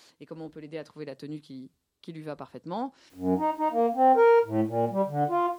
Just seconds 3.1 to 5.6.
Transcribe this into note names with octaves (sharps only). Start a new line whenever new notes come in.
F#2
D#4
D#4
A#3
C4
A#4
A2
A#2
G3
D3
F4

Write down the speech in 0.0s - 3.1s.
comment on peut l'aider à trouver la tenue qui qui lui va parfaitement.